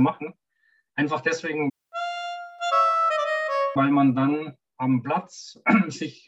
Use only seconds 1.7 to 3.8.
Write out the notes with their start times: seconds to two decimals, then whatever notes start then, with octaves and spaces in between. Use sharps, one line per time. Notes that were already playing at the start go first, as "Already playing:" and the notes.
1.94 F5
2.61 F5
2.71 C#5 E5
3.10 D#5
3.18 D5
3.25 D#5
3.49 C#5